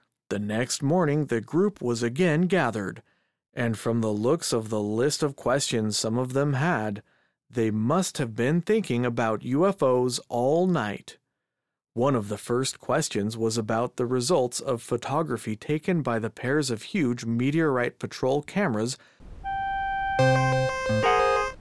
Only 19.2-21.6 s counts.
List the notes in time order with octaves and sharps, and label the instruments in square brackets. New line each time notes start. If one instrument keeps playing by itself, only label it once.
[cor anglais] G5
[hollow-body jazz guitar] C3 [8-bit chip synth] C5
[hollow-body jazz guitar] A2
[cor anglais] G#4 [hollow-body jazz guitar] A#4 F#5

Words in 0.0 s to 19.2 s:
the next morning the group was again gathered, and from the looks of the list of questions some of them had, they must have been thinking about UFOs all night. One of the first questions was about the results of photography taken by the pairs of huge meteorite patrol cameras